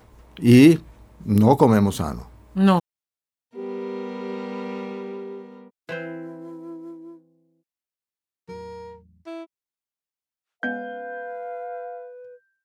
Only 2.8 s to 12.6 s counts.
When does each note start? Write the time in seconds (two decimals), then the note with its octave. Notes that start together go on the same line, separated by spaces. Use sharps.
3.56 G3 B3 G4 A#4
4.20 G4
5.89 E3 C4 E4 C5
8.48 A1 E2 F#3 A#4
9.26 E4
10.63 G#3 B3 C#4 B4 F5 G6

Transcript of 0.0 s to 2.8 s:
Y no comemos sano. No.